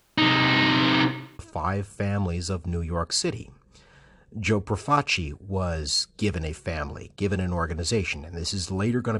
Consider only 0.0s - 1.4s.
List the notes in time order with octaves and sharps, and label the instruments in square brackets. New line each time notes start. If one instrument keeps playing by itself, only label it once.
[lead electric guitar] C3 D#4